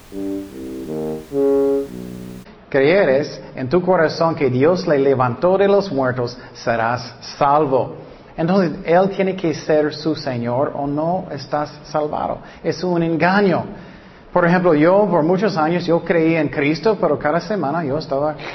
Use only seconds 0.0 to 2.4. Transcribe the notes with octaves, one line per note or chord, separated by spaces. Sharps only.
G2
C2
D#2
C#3
B1